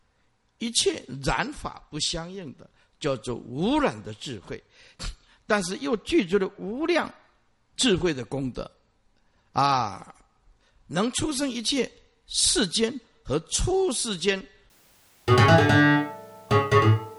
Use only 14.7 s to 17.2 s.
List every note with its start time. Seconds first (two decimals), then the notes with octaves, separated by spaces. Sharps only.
15.28 B2
15.38 C#3
15.48 E3
15.58 D3
15.69 D3
16.51 C#3
16.72 C#3
16.82 A2